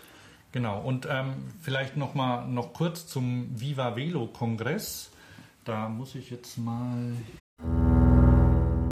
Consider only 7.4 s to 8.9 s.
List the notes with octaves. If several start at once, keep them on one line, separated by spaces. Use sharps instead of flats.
B1 E2